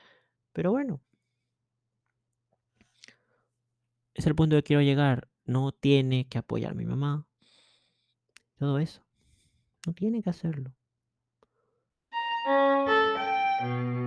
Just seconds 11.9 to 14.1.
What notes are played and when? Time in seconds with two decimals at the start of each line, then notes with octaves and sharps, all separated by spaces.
12.13 A#5
12.46 C#4
12.87 A4
13.17 G5
13.61 B2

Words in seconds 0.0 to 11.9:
Pero bueno. Es el punto que quiero llegar. No tiene que apoyar mi mamá. Todo eso. No tiene que hacerlo.